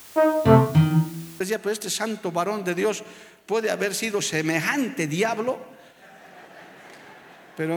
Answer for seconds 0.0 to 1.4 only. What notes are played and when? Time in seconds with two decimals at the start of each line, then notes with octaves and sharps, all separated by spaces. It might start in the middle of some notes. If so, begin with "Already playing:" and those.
0.16 D#4
0.45 C3 A3
0.75 D#3